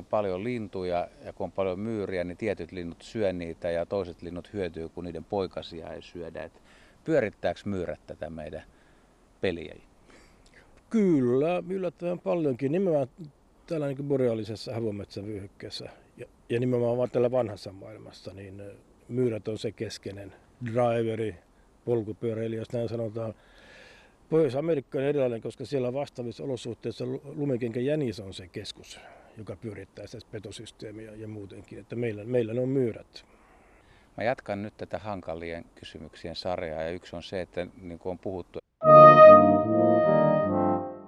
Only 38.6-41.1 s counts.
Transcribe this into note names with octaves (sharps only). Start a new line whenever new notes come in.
D2 D3 F3 A#3 D#5
G2 D#3 A#3
A2 F3 A#3 D#5
D#2 D3 G3 A#3
G2 F3 A3 C4